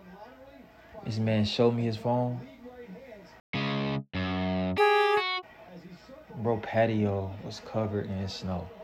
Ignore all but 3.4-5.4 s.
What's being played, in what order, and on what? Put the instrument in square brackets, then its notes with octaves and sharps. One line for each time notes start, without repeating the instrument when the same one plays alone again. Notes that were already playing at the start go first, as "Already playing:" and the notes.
[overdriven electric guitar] C#3 G#3
F#2
[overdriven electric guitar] G4 [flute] G#4
[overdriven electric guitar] F#4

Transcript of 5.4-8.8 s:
bro patio was covered in snow.